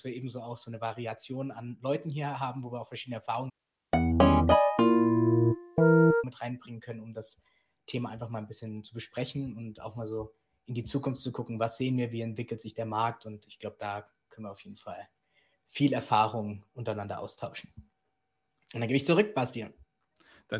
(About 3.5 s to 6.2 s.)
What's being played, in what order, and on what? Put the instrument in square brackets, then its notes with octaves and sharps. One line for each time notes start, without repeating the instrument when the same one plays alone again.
[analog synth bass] E2 [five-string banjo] F#5
[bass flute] D#3 [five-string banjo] G3 G#3 C#4
[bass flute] D5 [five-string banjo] D#5 G#5 B5
[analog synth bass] A#2 [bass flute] E4 [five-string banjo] F4
[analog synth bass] E3 [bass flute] A#4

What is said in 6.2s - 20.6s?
mit reinbringen können, um das Thema einfach mal ein bisschen zu besprechen und auch mal so in die Zukunft zu gucken, was sehen wir, wie entwickelt sich der Markt und ich glaube, da können wir auf jeden Fall viel Erfahrung untereinander austauschen. Und dann gebe ich zurück, Bastian. Dann